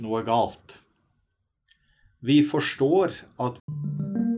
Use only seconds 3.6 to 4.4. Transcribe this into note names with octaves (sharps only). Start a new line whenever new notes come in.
D3
G3
G3
A#3